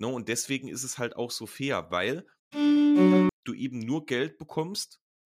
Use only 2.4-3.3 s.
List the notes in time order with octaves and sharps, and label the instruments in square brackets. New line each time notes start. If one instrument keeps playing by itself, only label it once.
[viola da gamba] D4
F#3